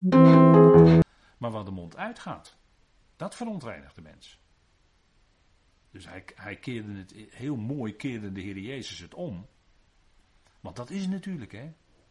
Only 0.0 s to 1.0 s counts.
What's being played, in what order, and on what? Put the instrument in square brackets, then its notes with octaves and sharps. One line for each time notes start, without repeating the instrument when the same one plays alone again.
[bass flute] F#3
[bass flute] E3 [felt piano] C4
[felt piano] C4
G#4
[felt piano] E2 [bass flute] E3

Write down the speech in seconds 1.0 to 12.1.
Maar wat de mond uitgaat. Dat verontreinigt de mens. Dus hij, hij keerde het heel mooi, keerde de Heer Jezus het om. Want dat is natuurlijk,